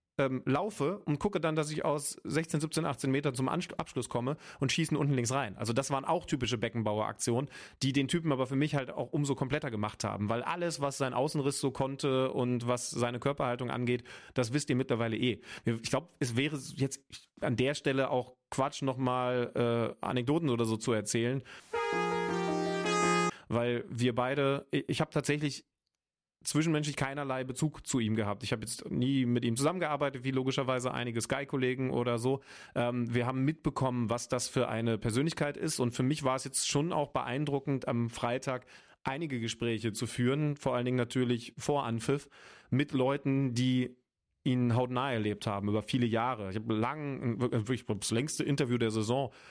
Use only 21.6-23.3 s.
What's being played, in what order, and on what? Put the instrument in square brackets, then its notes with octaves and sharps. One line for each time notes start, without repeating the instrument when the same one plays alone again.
[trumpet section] G#4 [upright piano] A#4
[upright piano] F3
A#4
[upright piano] F3 [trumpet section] G4
[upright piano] D#4
D#4
[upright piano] F3 [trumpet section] G#4
[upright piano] F3